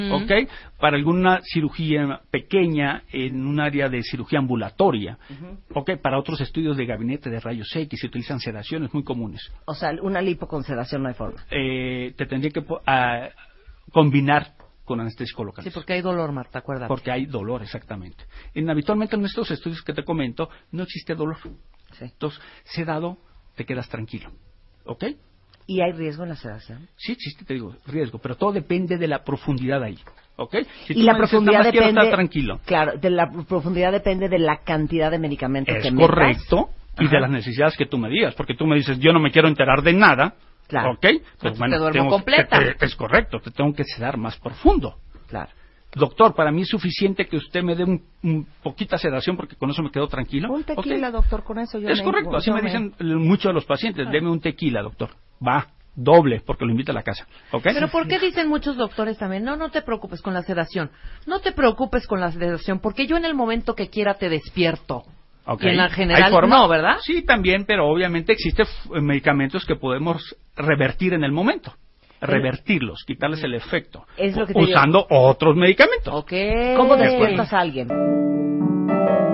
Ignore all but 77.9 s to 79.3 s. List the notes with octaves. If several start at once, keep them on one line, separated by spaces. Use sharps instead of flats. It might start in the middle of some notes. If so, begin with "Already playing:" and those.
Already playing: D3 F#3 D5 E5
D3
D3
F#3
G3 D5 E5
C#5 D#5
E3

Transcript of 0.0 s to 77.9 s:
¿ok? Para alguna cirugía pequeña en un área de cirugía ambulatoria, ¿ok? Para otros estudios de gabinete de rayos X se utilizan sedaciones muy comunes. O sea, una lipo con sedación no hay forma. Eh, te tendría que po- a- combinar con anestésico local. Sí, porque hay dolor, Marta, acuérdate. Porque hay dolor, exactamente. En, habitualmente en estos estudios que te comento, no existe dolor. Sí. Entonces, sedado, te quedas tranquilo. ¿Ok? ¿Y hay riesgo en la sedación? Sí existe, te digo, riesgo, pero todo depende de la profundidad ahí. ¿Ok? Si y la dices, profundidad "Nada más quiero depende. estar tranquilo. Claro, de la profundidad depende de la cantidad de medicamentos que Es metas. correcto. Y Ajá. de las necesidades que tú me digas, porque tú me dices, yo no me quiero enterar de nada. Claro. ¿Ok? Pues te duermo tengo- completa. te- te- es correcto, te tengo que sedar más profundo. Claro. Doctor, para mí es suficiente que usted me dé un, un poquita sedación porque con eso me quedo tranquilo. Un tequila, doctor, con eso yo Es me- correcto, así me dicen muchos de los pacientes, deme un tequila, doctor. Va, doble, porque lo invita a la casa. ¿Ok? Pero ¿por qué dicen muchos doctores también? No, no te preocupes con la sedación. No te preocupes con la sedación, porque yo en el momento que quiera te despierto. Y en la general ¿Hay forma? no, ¿verdad? Sí, también, pero obviamente existen medicamentos que podemos revertir en el momento. Revertirlos, quitarles el efecto. Es lo que te digo. usando otros medicamentos. Ok. ¿Cómo despiertas a alguien?